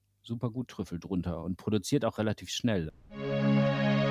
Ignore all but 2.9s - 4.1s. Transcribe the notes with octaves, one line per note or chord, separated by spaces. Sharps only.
C#3 G#3 C#5
D#5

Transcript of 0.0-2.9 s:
super gut Trüffel drunter und produziert auch relativ schnell.